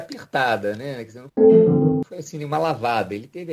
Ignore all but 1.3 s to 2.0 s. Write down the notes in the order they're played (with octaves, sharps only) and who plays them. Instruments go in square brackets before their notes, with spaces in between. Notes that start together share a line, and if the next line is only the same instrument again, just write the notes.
[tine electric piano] A3 C4 [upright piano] A4
[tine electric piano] F3 A3
[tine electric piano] D3 F3 [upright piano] C4
[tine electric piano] D#3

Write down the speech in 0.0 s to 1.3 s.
apertada, né? Quer dizer, não